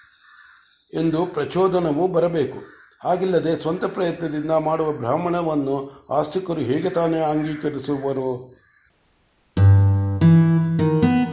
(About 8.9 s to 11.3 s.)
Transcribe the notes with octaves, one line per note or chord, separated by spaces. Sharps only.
G2
E3
D#3
B3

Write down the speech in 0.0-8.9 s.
ಎಂದು ಪ್ರಚೋದನವು ಬರಬೇಕು. ಹಾಗಿಲ್ಲದೆ ಸ್ವಂತ ಪ್ರಯತ್ನದಿಂದ ಮಾಡುವ ಬ್ರಾಹ್ಮಣವನ್ನು ಆಸ್ತಿಕರು ಹೇಗೆ ತಾನೇ ಅಂಗೀಕರಿಸುವರು?